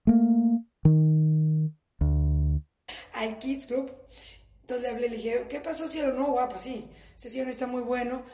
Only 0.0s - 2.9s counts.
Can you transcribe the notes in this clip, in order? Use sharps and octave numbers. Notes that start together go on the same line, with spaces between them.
A3 A#3
D#3
D2